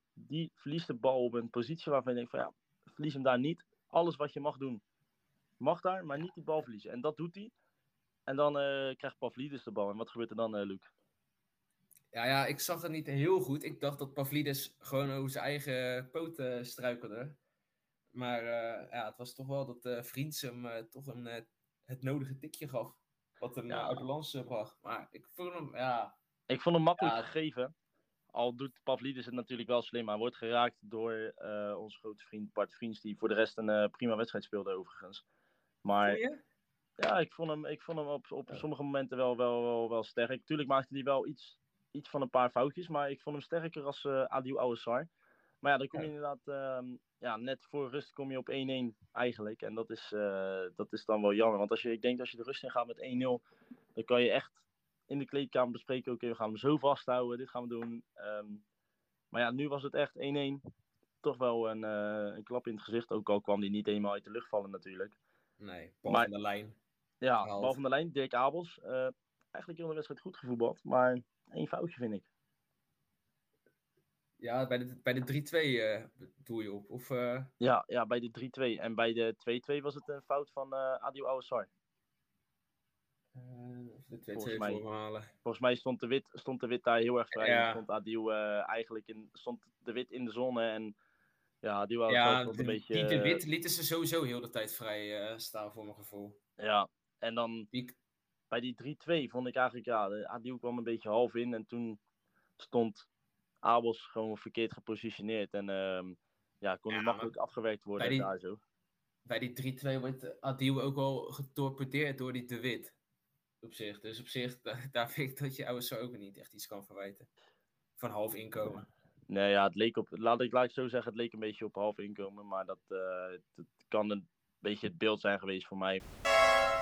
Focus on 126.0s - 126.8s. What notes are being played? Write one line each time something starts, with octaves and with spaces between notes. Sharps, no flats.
C4 A4 C#5 E5 F5